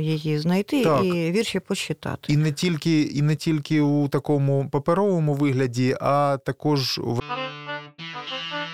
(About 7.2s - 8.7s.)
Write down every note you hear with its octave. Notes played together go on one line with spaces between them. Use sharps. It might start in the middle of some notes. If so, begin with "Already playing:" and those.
Already playing: D3
B3
C4
D4
E3
D3 B3
E3 C4
D4